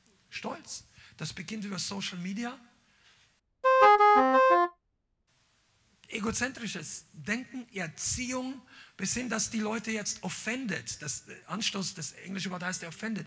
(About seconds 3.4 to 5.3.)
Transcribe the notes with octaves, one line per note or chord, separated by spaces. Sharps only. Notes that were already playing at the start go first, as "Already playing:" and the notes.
C5
G#4
G#4
C4
C5
F4